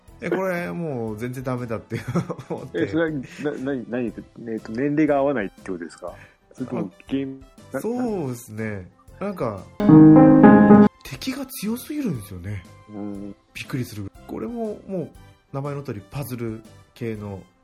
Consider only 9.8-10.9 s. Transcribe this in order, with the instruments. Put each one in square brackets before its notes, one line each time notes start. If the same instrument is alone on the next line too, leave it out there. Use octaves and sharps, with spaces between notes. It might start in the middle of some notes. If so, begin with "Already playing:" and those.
Already playing: [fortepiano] G#3
D#3
C4
G#3
G#3